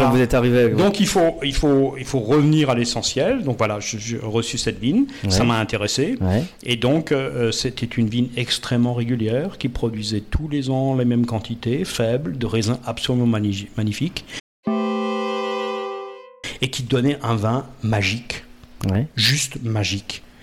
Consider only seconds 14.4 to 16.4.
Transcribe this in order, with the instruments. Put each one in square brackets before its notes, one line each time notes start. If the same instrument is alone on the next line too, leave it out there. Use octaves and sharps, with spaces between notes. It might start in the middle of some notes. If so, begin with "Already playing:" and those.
[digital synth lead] A3 [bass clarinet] G4 [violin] B4 C5